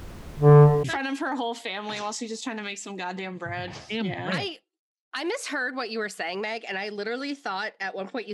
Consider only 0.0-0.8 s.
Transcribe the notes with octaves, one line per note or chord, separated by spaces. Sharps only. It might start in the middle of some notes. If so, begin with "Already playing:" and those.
D3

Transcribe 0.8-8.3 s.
front of her whole family while she's just trying to make some goddamn bread. Damn yeah. bread. I I misheard what you were saying, Meg, and I literally thought at one point you